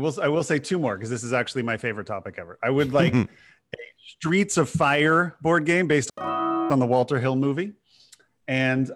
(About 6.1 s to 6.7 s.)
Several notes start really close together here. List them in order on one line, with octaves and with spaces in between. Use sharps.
D#5 F#4 E4 E5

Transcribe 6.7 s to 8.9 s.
on the Walter Hill movie, and